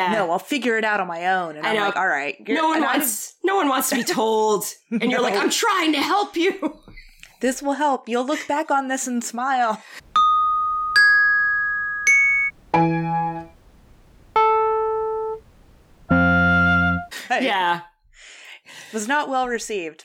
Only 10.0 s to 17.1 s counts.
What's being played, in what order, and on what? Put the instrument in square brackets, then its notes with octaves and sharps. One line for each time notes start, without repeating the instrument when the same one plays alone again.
[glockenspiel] D#6
G#6
C#7
[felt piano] E3 G#5 D7
[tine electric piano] A4
[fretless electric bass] F2 C4 [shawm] F5